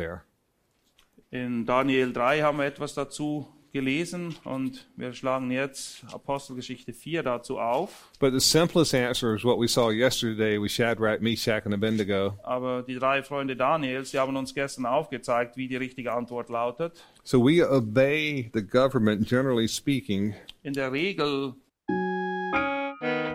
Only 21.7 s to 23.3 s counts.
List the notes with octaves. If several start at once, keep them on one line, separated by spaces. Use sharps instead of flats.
F#3 G#5
C#4 D#6 F6 D7
D#3 B3